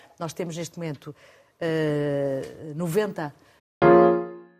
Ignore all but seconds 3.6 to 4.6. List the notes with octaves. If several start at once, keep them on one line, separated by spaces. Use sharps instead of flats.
F3 A#3 C#4 F4 G#4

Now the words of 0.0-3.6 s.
Nós temos neste momento 90